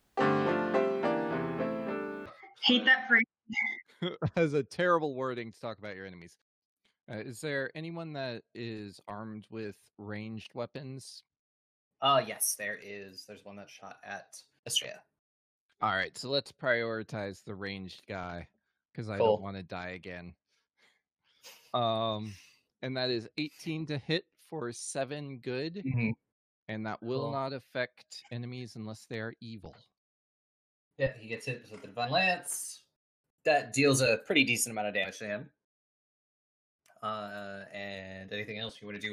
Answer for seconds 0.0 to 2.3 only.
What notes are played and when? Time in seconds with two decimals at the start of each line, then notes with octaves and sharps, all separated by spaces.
0.17 G2 D3 A3 C4 G4
0.46 F3 A3 D4 F4
0.74 G3 C4 G4 C5 E5
1.03 E3 A#3 D4 G4 D5
1.30 E2 C3 E3
1.58 A3 C4 E4
1.87 G3 D4 A4